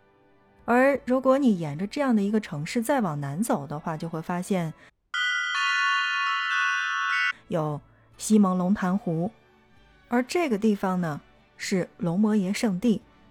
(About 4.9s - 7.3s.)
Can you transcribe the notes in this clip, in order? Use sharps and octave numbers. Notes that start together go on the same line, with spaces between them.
D#6 F6 F#6 B6 G7
C#6 A6 B6 D#7 F7 G7
E6
D#6 F#6 G6 E7
F6 B6 C#7 F7